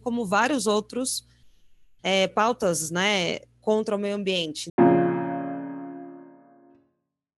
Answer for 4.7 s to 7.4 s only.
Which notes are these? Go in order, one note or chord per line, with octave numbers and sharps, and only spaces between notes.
F2 A#2 C#3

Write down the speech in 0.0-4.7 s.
como vários outros é, pautas, né, contra o meio ambiente.